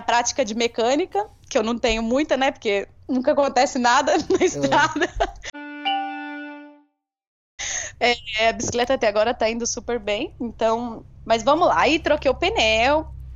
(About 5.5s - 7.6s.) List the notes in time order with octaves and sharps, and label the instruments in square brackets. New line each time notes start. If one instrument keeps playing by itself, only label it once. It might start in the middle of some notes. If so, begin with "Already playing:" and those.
[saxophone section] D4
[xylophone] G5 F7 F#7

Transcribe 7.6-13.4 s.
É, a bicicleta até agora tá indo super bem, então. Mas vamos lá, aí troquei o pneu,